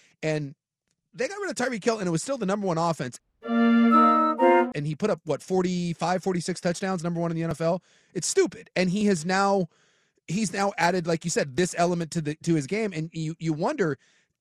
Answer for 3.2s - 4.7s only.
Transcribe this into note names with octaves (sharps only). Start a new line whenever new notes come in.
A#3 D5 F5
D#4 E6
B3 C4 F4 C5 A#5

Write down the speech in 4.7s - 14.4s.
And he put up what 45, 46 touchdowns, number one in the NFL. It's stupid, and he has now he's now added, like you said, this element to the to his game, and you you wonder.